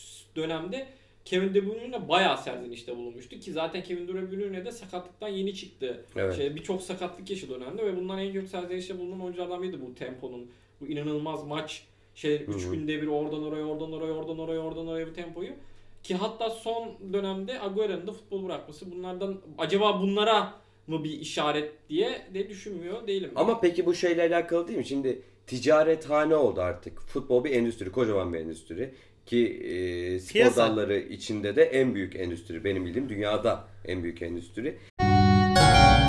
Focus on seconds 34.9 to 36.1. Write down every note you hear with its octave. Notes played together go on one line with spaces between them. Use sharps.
D#1 G2 F#4
G1 D2 A#2 D#3 C#5 F#5
B1 G2 C#3 G5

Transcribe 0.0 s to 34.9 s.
dönemde Kevin De Bruyne bayağı serzenişte bulunmuştu ki zaten Kevin De Bruyne de sakatlıktan yeni çıktı. Evet. Şey, birçok sakatlık yaşadı dönemde ve bundan en çok serzenişte bulunan oyunculardan biriydi bu temponun. Bu inanılmaz maç şey 3 Hı hı. günde bir oradan oraya oradan oraya oradan oraya oradan oraya bu tempoyu. Ki hatta son dönemde Agüero'nun da futbol bırakması bunlardan acaba bunlara mı bir işaret diye de düşünmüyor değilim. Ama peki bu şeyle alakalı değil mi? Şimdi ticarethane oldu artık. Futbol bir endüstri, kocaman bir endüstri. Ki e, spor Piyasa. dalları içinde de en büyük endüstri benim bildiğim dünyada en büyük endüstri.